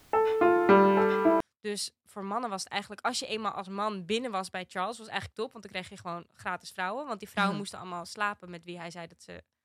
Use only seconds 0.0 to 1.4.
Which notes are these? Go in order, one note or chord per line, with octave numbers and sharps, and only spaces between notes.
A4
F4
G3
A4
E4